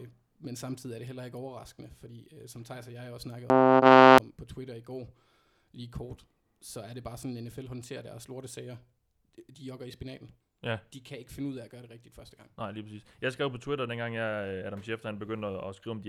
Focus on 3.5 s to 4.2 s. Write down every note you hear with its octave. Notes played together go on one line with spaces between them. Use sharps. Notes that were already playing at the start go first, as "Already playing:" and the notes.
Already playing: C3
C3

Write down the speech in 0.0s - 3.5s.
øh, men samtidig er det heller ikke overraskende, fordi øh, som Thijs og jeg også snakkede